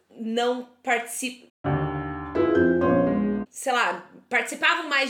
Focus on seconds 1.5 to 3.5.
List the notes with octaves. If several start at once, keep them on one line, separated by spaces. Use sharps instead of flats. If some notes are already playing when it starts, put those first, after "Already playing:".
D#2 D3
E4 F4 G#4 B4
F2 F4 G6
A#1 B3 C#4 C6
G#3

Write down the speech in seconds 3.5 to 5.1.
sei lá, participavam mais